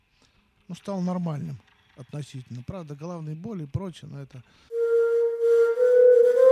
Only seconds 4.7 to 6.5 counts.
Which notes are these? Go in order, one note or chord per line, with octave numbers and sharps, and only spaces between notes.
A#4
A#4
B4
A#4
B4
C5